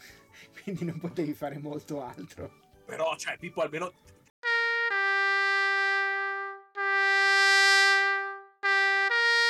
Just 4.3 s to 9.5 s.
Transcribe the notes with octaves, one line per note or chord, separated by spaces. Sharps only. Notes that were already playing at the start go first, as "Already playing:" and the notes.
A#4
G4
G4
G4
A#4